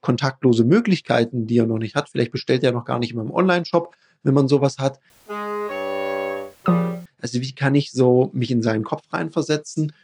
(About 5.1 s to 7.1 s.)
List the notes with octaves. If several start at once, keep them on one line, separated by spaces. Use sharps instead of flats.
G#3
G2 C#5
A#2 C#3 F3 G3 D#6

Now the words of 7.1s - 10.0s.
Also wie kann ich so mich in seinen Kopf reinversetzen